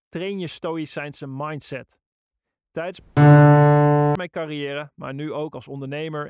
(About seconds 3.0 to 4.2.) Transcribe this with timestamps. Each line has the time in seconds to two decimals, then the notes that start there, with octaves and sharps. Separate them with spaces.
3.17 D3